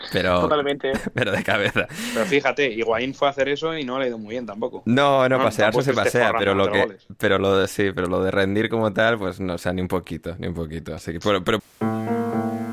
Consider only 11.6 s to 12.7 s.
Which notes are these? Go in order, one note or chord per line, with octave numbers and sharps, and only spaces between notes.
A2
A#3
A2